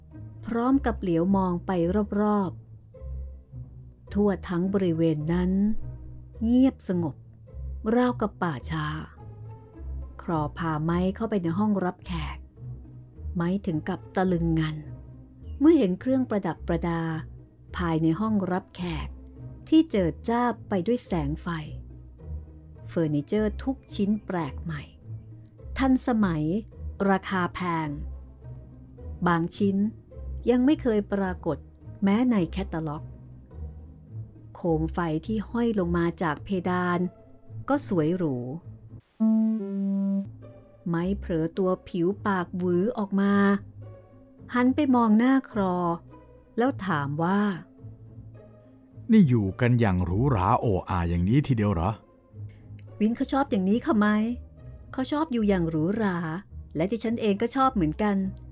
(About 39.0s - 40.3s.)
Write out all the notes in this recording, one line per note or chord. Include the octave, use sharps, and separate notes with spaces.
A3
G3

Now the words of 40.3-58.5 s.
ไม้เผลอตัวผิวปากหวือออกมาหันไปมองหน้าครอแล้วถามว่านี่อยู่กันอย่างหรูหราโอ้อาอย่างนี้ทีเดียวเหรอวินเขาชอบอย่างนี้ค่ะไหมเขาชอบอยู่อย่างหรูหราและดิฉันเองก็ชอบเหมือนกัน